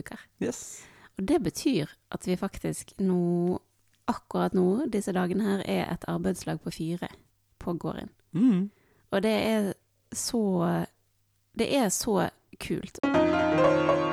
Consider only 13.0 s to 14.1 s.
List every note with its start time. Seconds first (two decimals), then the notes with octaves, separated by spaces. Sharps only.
13.03 C#4
13.14 F2 D#4
13.33 F4
13.39 D#4
13.52 D#3
13.58 C5
13.64 C#5
13.89 C#5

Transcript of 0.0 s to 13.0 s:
uker. Yes. Og det betyr at vi faktisk nå, akkurat nå, disse dagene her, er et arbeidslag på fire på gården. Mm. Og det er så Det er så kult